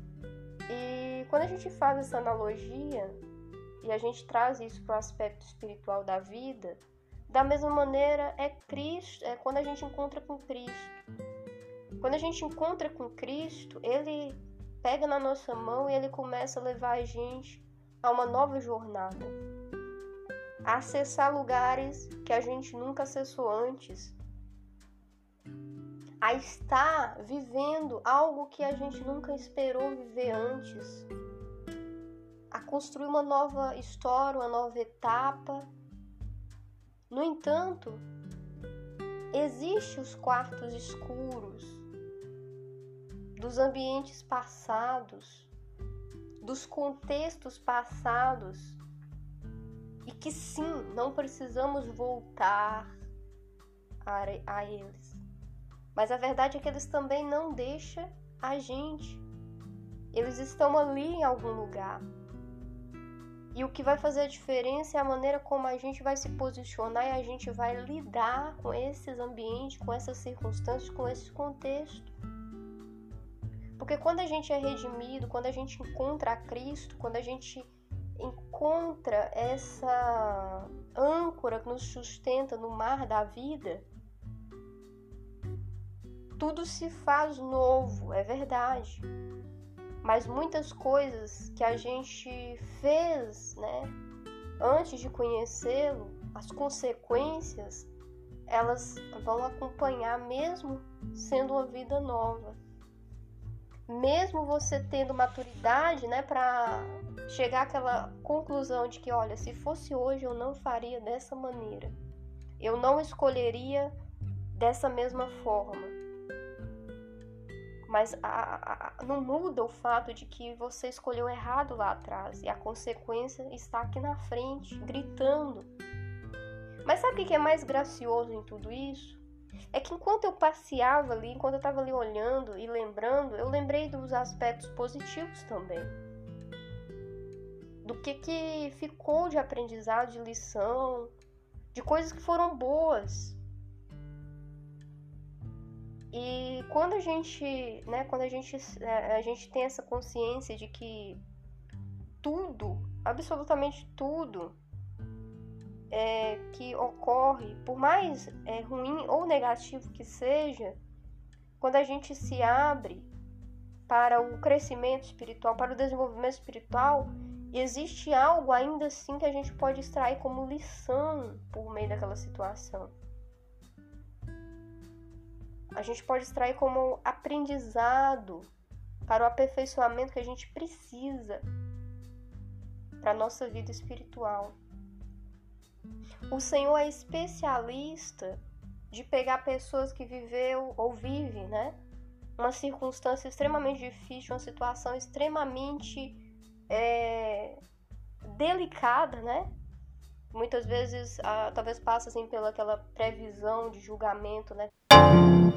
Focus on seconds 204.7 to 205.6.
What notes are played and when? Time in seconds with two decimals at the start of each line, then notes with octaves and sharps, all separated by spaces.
204.91 F2 D3 C4 D5 G#5 C6
205.10 C#2 F3